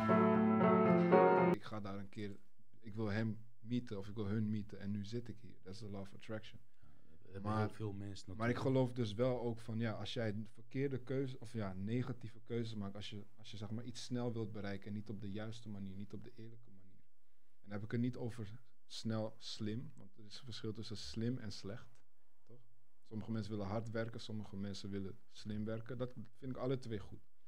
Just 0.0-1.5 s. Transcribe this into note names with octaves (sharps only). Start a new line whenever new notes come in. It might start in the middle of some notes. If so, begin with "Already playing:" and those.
Already playing: A2
F#3 A3
A2
F#3 A3
F3
G#3 C#4 F#4 A#4
F3